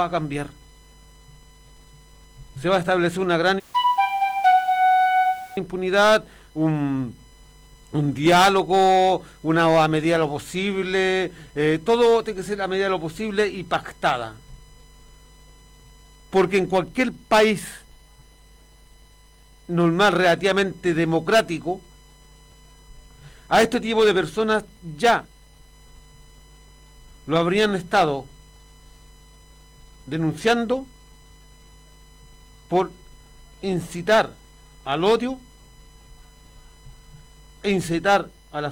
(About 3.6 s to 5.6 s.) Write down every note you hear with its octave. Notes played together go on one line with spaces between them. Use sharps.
B5
G5
G5
F#5
F#5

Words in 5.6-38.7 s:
impunidad, un, un diálogo, una a medida de lo posible, eh, todo tiene que ser a medida de lo posible y pactada. Porque en cualquier país normal, relativamente democrático, a este tipo de personas ya lo habrían estado denunciando por incitar al odio e incitar a la